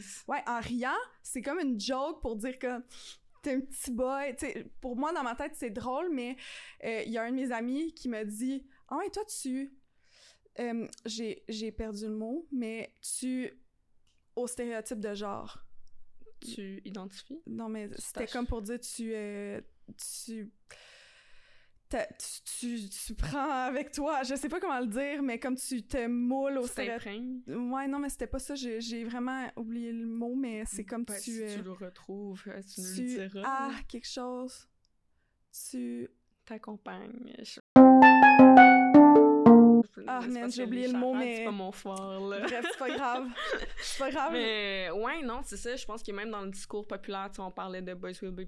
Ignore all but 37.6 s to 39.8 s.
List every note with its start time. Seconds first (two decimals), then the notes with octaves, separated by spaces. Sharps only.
37.76 C4
38.02 A5
38.23 G#5
38.39 C4
38.57 F#5
38.94 D4
39.15 A4
39.46 A#3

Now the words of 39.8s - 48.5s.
Ah, mais j'ai oublié le mot, mais. C'est pas mon fort, là. Bref, c'est pas grave. c'est pas grave. Mais, ouais, non, c'est ça. Je pense que même dans le discours populaire, tu on parlait de Boys Will Be